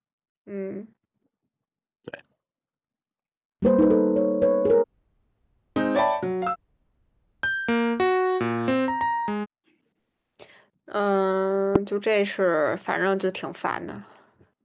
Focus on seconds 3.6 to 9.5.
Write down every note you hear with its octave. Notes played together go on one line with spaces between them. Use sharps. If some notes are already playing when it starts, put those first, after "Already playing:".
G3 A#3 B4 C5
D#4 B4
A4
C#5
B4 C#5
G#4 A#4
G#3 C4 D#4
C#5 D5 E5 G5 A5 B5
F#3
F5 E6
G6
A#3
F#4
A#2
C4
A#5
A#5
G#3